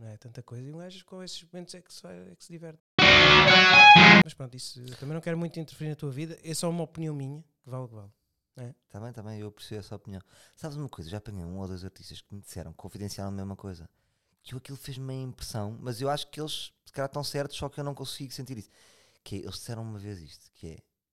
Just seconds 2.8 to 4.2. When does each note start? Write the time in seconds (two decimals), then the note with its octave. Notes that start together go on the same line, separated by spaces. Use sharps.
2.99 F#4 D5
3.47 C#5 F#5
3.73 G#5
3.96 F2 G#3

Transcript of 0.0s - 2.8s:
É, tanta coisa. E um gajo com esses momentos é que, se, é que se diverte.